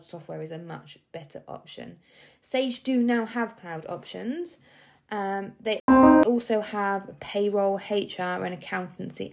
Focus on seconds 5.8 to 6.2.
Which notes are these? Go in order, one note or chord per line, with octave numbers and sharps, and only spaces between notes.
C4
D#4